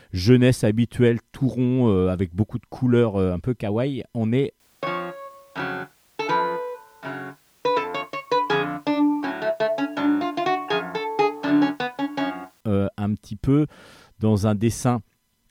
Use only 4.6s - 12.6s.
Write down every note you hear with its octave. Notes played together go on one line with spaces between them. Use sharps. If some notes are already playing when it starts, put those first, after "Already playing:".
F2 F3 C#5
F2 C#3 F#3
A4
F#2 F3 B4
F#2 C#3 F#3
B4
F2 F3 A4
C#5
C#5
B4
F2 D3 F3 G#4
D4
A2 F#3 C#4
A3
A3
C#4
G#2 F#3 D4
F4
F4
F#4
F#2 F3 G#4
A4
G#4
F#2 D3 F#3 D4
C#4
B3
C#4
F#2 F3 C#4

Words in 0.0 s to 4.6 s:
jeunesse habituelles, tout rond, euh, avec beaucoup de couleurs euh, un peu kawaii, on est